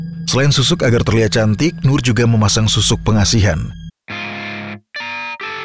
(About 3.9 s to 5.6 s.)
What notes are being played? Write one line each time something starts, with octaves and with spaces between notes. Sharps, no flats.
G#2 F4
D5 A#5
G4 A4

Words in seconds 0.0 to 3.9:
Selain susuk agar terlihat cantik, Nur juga memasang susuk pengasihan.